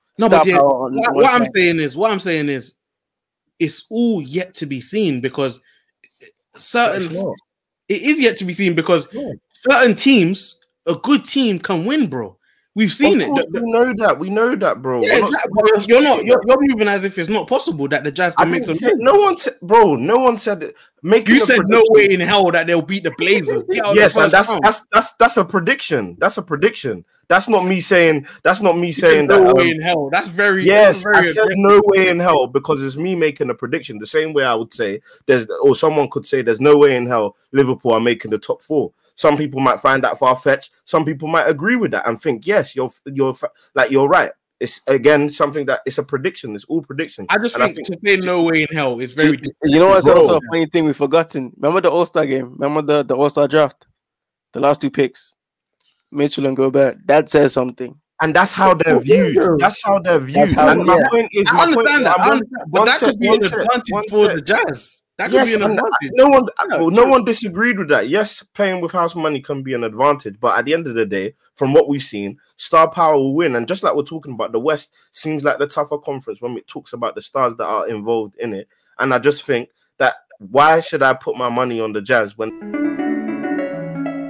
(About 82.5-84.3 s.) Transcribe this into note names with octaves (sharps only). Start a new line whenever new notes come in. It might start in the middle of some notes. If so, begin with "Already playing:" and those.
Already playing: E4
G#3
D4
C#3 E4
D4 F#4
A3
C#3 E4
D4 F#4
F#3
C#5 E5
E3
C#4
E5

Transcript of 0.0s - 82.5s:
No, but yeah, what, what I'm saying is, what I'm saying is, it's all yet to be seen because certain it is yet to be seen because certain teams, a good team can win, bro. We've seen it. The- the- we know that. We know that, bro. yeah, not- exactly. You're not. You're, you're moving as if it's not possible that the Jazz I can make some. say, no one said, bro. No one said it. Making You said no way in hell that they'll beat the Blazers. Get out of the Yes, and that's round. that's that's that's a prediction. That's a prediction. That's not me saying. That's not me You saying no that. way um, in hell. That's very Yes, that's very I said aggressive. no way in hell because it's me making a prediction. The same way I would say there's, or someone could say there's no way in hell Liverpool are making the top four. Some people might find that far fetched. Some people might agree with that and think yes, you're you're like you're right. It's again something that it's a prediction. It's all prediction. I just And think, to say no way in hell is very. You, you know what's Bro. also a funny thing we've forgotten? Remember the All Star game? Remember the, the All Star draft? The last two picks, Mitchell and Gobert. That says something. and that's how they're viewed. That's how they're viewed. how- and my yeah. point is, I my point understand is, that, I'm I one- understand, but that sec, could be one an advantage for sec. the Jazz. That could Yes, be an advantage. no one, uh, Yeah, well, no true. one disagreed with that. Yes, playing with house money can be an advantage, but at the end of the day, from what we've seen, star power will win. And just like we're talking about, the West seems like the tougher conference when it talks about the stars that are involved in it. And I just think that why should I put my money on the Jazz when